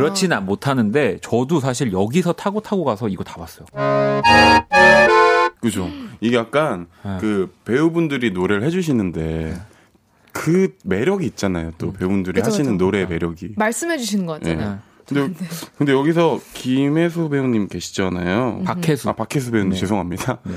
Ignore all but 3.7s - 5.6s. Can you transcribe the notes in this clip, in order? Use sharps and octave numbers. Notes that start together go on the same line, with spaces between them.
C#3 G#3
D#2 G#2 G#5 A#5
D2 F#3 D5 G#5
F4 A4 B4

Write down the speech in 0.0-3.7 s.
그렇지는 못 하는데 저도 사실 여기서 타고 타고 가서 이거 다 봤어요.